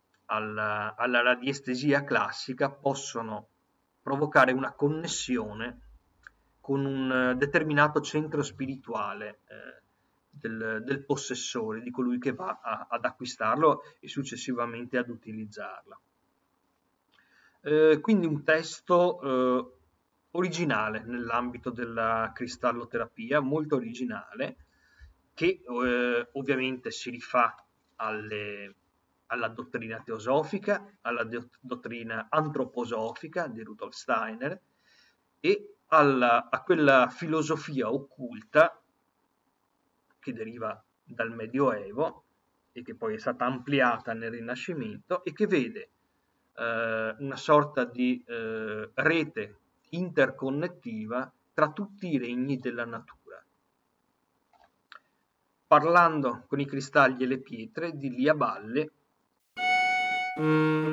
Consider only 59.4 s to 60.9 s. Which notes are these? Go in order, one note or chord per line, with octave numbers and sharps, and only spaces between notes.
F#5
D#3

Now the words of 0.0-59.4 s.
alla, alla radiestesia classica possono provocare una connessione con un determinato centro spirituale eh, del, del, possessore, di colui che va a, ad acquistarlo e successivamente ad utilizzarla. Eh, quindi un testo eh, originale nell'ambito della cristalloterapia, molto originale, che eh, ovviamente si rifà alle, alla dottrina teosofica, alla do- dottrina antroposofica di Rudolf Steiner e alla, a quella filosofia occulta che deriva dal Medioevo e che poi è stata ampliata nel Rinascimento e che vede eh, una sorta di eh, rete interconnettiva tra tutti i regni della natura. Parlando con i cristalli e le pietre di Lia Balle,